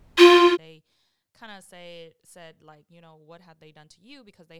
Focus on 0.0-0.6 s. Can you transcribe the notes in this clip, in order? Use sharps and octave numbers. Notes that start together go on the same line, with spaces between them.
F4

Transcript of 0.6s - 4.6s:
they kind of say said like you know what had they done to you because they